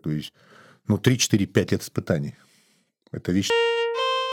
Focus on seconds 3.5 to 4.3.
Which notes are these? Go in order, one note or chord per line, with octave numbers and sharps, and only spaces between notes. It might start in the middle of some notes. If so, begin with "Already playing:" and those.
Already playing: A#4
C5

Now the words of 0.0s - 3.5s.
То есть, ну, 3, 4, 5 лет испытаний. Эта вещь